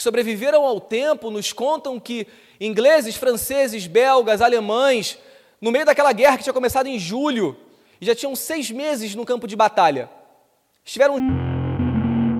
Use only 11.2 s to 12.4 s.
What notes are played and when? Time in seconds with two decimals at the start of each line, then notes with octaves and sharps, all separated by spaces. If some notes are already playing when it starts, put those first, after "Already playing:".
Already playing: C4
11.29 F2 C3
11.79 F2 C3 B3
11.94 A3
12.04 A#3